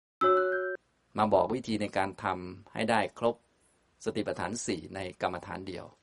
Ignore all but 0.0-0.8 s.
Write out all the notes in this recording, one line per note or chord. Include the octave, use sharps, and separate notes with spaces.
D4 F#4 C#5 E6
F#6
G6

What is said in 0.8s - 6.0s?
มาบอกวิธีในการทำให้ได้ครบสติปัฏฐานสี่ในกรรมฐานเดียว